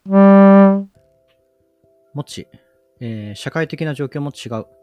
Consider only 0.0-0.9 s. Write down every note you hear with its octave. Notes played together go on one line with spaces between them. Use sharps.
G3